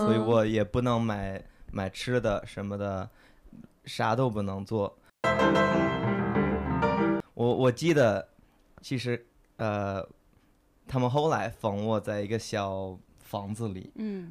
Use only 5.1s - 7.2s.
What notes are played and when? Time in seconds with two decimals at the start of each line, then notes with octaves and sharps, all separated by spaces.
5.24 E1 C5 E5
5.39 E2 D3 G3 A4 C5
5.55 G1 C5 E5
5.71 F2 E3 G3
5.87 C2
6.03 A#2 G3
6.19 E1
6.35 D2 D3 G3
6.51 D2
6.66 C3 F3
6.82 G1 A#4 D5
6.97 E3 G3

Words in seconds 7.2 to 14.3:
我我记得，其实呃，他们后来封我在一个小房子里，嗯。